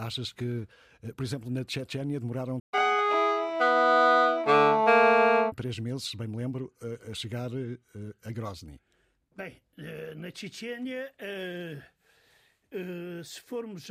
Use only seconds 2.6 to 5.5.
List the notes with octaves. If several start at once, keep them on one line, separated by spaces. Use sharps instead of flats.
G#4 F#5
E4
B3
D3 A3
A#3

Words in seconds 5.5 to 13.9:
três meses, bem me lembro, a chegar a Grozny? Bem, na Chechênia, se formos